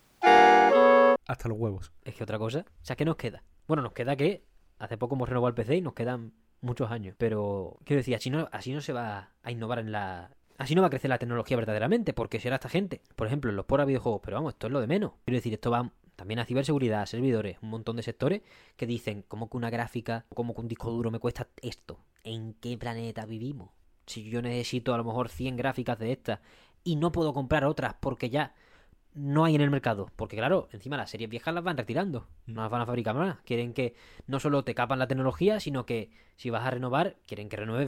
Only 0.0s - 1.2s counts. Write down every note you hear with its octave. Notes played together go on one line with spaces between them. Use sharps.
G2 A#3 F4 F#5 G#5
B3 G#4 A4 C#5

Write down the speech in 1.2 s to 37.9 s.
Hasta los huevos. Es que otra cosa. O sea, ¿qué nos queda? Bueno, nos queda que hace poco hemos renovado el PC y nos quedan muchos años. Pero, quiero decir, así no, así no se va a innovar en la... Así no va a crecer la tecnología verdaderamente, porque será esta gente. Por ejemplo, en los por a videojuegos, pero vamos, esto es lo de menos. Quiero decir, esto va también a ciberseguridad, a servidores, un montón de sectores que dicen, ¿cómo que una gráfica, cómo que un disco duro me cuesta esto? ¿En qué planeta vivimos? Si yo necesito a lo mejor 100 gráficas de estas y no puedo comprar otras porque ya no hay en el mercado. Porque claro, encima las series viejas las van retirando. No las van a fabricar más. Quieren que no solo te capan la tecnología, sino que si vas a renovar, quieren que renueves